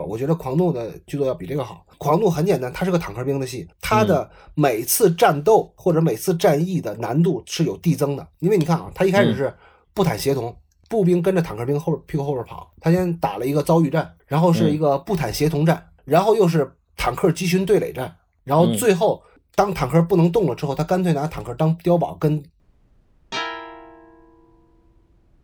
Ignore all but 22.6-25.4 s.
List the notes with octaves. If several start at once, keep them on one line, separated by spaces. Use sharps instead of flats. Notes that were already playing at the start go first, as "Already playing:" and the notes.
E4 F4 A#4 G5 G#5 A#5